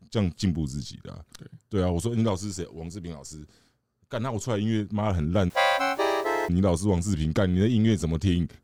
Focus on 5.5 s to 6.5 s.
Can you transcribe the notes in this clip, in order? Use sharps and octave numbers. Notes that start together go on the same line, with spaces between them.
C5 C#5 D#5 F5 G5 B5
C#4 F#5 G5 C6 E6
E4 G4 G#4 D5 D#5 A#5
D#4 F4 G#4 A4 C5 E5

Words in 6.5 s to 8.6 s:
你老师王志平，干你的音乐怎么听？